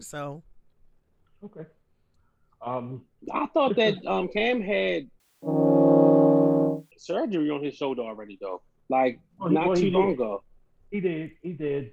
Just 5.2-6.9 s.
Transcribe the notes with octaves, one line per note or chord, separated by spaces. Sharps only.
D#3 F3 C#4